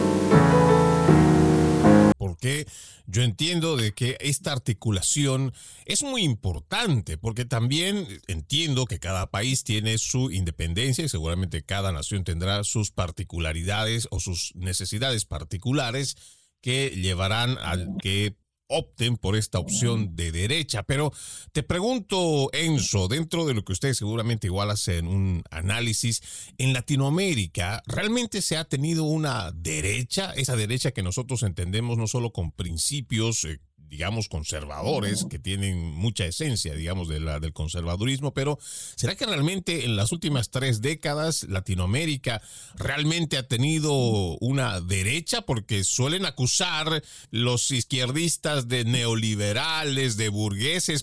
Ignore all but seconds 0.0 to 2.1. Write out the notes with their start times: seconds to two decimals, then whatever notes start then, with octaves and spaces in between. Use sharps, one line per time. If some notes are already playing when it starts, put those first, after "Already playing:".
Already playing: G2 D#3 F#3 A3 C4
0.31 E2 C#3 E3 A3 C#4 A4
0.50 B4
0.69 A4
1.08 E1 D#2 D#3 F#3 A#3
1.84 G#1 G#2 D#3 G#3 C#4 F4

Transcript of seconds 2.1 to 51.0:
porque yo entiendo de que esta articulación es muy importante, porque también entiendo que cada país tiene su independencia y seguramente cada nación tendrá sus particularidades o sus necesidades particulares que llevarán al que opten por esta opción de derecha. Pero te pregunto, Enzo, dentro de lo que ustedes seguramente igual hacen un análisis, en Latinoamérica, ¿realmente se ha tenido una derecha? Esa derecha que nosotros entendemos no solo con principios eh, digamos, conservadores, que tienen mucha esencia, digamos, de la, del conservadurismo, pero ¿será que realmente en las últimas tres décadas Latinoamérica realmente ha tenido una derecha? Porque suelen acusar los izquierdistas de neoliberales, de burgueses,